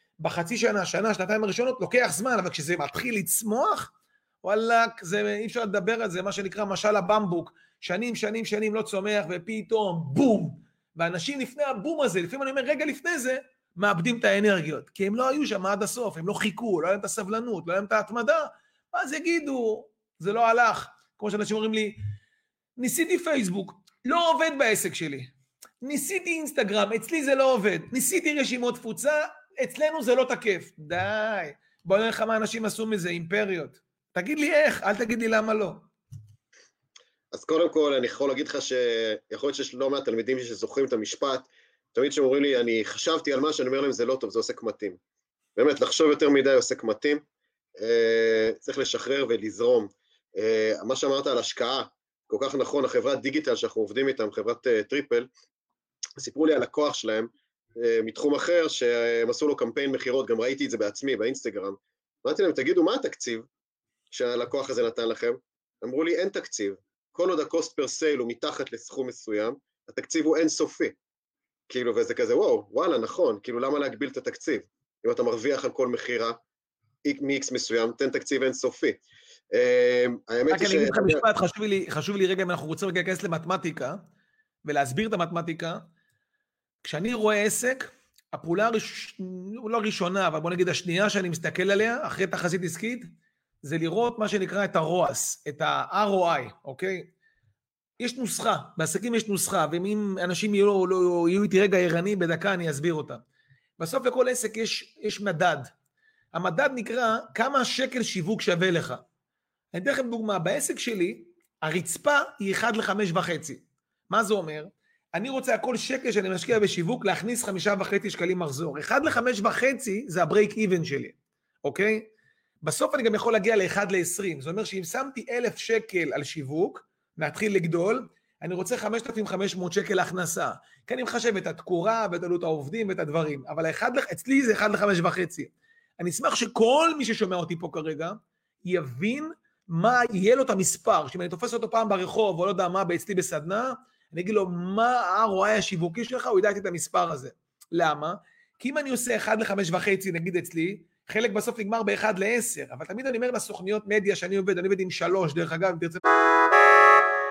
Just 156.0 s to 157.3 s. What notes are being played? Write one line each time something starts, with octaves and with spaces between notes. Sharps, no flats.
E4 F#4 G#4 B4
F#4 G#4 C#5 D5 E5